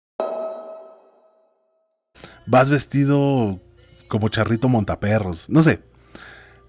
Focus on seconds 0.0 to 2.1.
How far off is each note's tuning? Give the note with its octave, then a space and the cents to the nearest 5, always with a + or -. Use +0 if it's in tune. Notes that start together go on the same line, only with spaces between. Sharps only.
E5 -40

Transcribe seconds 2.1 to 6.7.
Vas vestido como charrito montaperros. No sé,